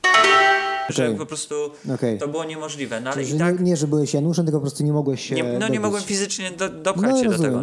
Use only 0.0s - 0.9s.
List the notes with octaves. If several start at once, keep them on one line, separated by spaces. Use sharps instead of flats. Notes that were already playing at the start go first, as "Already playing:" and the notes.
F#4
A3
G4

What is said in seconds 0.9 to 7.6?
okay. że po prostu okay. to było niemożliwe. No, ale i tak... nie, nie, że byłeś Januszem, tylko po prostu nie mogłeś się nie, No dobić. nie mogłem fizycznie do, dopchać no, się rozumiem, do tego.